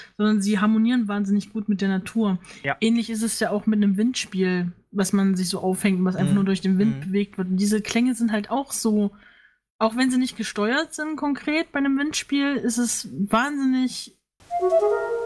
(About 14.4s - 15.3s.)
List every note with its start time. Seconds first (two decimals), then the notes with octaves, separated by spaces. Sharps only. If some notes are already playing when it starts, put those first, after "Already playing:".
14.51 F5
14.61 F#4
14.70 E5
14.80 G#4
14.90 A#4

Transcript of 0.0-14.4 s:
sondern sie harmonieren wahnsinnig gut mit der Natur. Ja. Ähnlich ist es ja auch mit einem Windspiel, was man sich so aufhängt und was einfach mhm. nur durch den Wind mhm. bewegt wird. Und diese Klänge sind halt auch so, auch wenn sie nicht gesteuert sind konkret bei einem Windspiel, ist es wahnsinnig